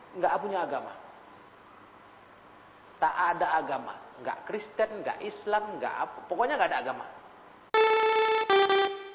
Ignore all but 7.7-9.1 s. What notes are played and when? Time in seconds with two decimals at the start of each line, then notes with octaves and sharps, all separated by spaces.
7.74 A4
8.50 G4
8.69 G4